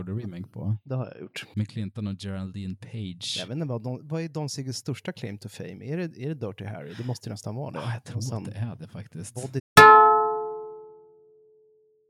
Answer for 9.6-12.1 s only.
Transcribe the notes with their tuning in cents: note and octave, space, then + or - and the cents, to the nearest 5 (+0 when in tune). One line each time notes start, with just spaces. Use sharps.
F4 +0 A4 -30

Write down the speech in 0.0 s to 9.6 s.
gjorde remake på? Det har jag gjort. Med Clinton och Geraldine Page. Jag vet inte vad, Don, vad är Don Siegels största claim to fame? Är det, är det Dirty Harry? Det måste ju nästan vara det. Ja, jag tror sen att det är det faktiskt. Body